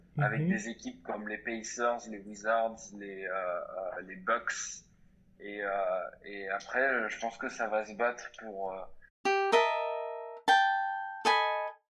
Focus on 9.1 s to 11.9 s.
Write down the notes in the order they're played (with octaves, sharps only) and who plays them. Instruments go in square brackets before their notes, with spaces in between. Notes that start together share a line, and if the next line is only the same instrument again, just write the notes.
[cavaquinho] G4
A#4 D#5 E5 A5
G5 A5
A4 D#5 G#5 B5